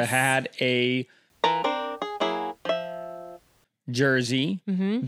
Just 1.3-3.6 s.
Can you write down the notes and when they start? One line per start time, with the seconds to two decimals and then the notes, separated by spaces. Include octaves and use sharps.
1.44 E3 F4 A#4 A5 A#5
1.64 C4 D4 A#4 C5
2.02 G#4
2.20 F#3 A#3 E4 G#4
2.65 F3 E5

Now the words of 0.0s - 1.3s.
that had a